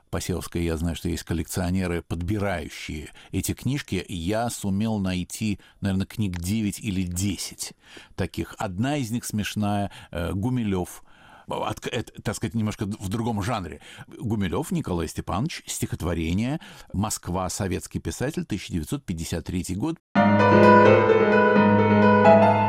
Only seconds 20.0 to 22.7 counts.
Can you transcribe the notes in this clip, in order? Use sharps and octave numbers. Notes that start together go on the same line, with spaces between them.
G#2 D5 F5
B4 D5
F3 G#3
B4
A2 A4 C5
A4
G#3
B4
G#2 B4
A4
G#3
B4
G#2 E5 G#5
F5 A5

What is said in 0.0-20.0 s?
Посевская, я знаю, что есть коллекционеры, подбирающие эти книжки. Я сумел найти, наверное, книг 9 или 10 таких. Одна из них смешная, э, Гумилев, от, это, так сказать, немножко в другом жанре. Гумилев Николай Степанович, стихотворение «Москва. Советский писатель. 1953 год.